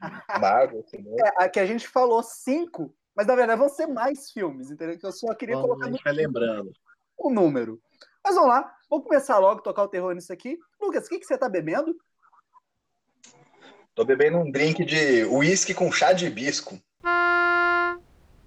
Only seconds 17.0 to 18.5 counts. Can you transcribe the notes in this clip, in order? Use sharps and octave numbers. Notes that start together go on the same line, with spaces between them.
F4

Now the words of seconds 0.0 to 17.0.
Marvel, assim, É, aqui a gente falou cinco, mas na verdade vão ser mais filmes, entendeu? Que eu só queria Vamos, colocar a gente vai lembrando. o número. Mas vamos lá, vamos começar logo, tocar o terror nisso aqui. Lucas, o que, que você tá bebendo? Tô bebendo um drink de uísque com chá de hibisco.